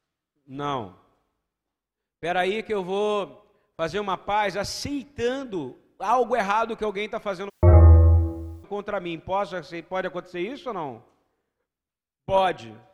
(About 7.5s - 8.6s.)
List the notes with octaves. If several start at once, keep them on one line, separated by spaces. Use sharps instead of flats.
F2
G#2
E2